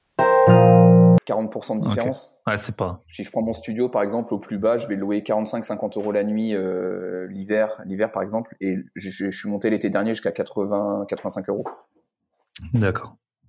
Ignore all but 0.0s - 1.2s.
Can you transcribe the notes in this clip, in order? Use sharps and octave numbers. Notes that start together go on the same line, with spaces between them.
A#4 C5 E5 G5
A#2 F3 C5 D#6 F6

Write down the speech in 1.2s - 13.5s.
40% de différence. Ouais, c'est pas. Si je prends mon studio par exemple au plus bas, je vais le louer 45-50 euros la nuit euh, l'hiver, l'hiver par exemple, et je, je- suis monté l'été dernier jusqu'à 80-85 euros. D'accord.